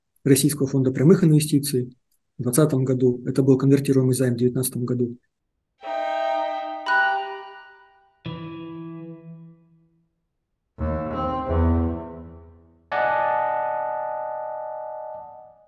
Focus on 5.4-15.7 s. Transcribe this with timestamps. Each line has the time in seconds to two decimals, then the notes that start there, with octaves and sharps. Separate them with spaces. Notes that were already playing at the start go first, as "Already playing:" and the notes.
5.83 D#4 E5 G5
6.86 G4 A#5 B5 F#6
8.26 E3
10.78 D#2
11.13 C4
11.46 E2
12.92 D5 D#5 F#5 G#5 A5